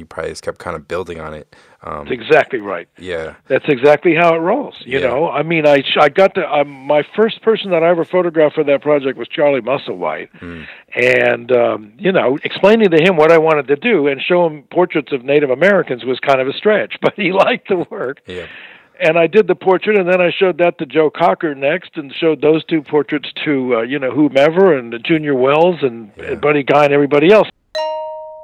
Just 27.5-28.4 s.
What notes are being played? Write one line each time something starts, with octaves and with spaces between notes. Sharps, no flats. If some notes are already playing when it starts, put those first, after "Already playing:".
D#5 A#5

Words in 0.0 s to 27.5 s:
you probably just kept kind of building on it. Um, That's exactly right. Yeah, that's exactly how it rolls. You yeah. know, I mean, I I got the um, my first person that I ever photographed for that project was Charlie Musselwhite, mm. and um, you know, explaining to him what I wanted to do and show him portraits of Native Americans was kind of a stretch, but he liked the work. Yeah and I did the portrait, and then I showed that to Joe Cocker next, and showed those two portraits to uh, you know whomever, and Junior Wells and, yeah. and Buddy Guy and everybody else.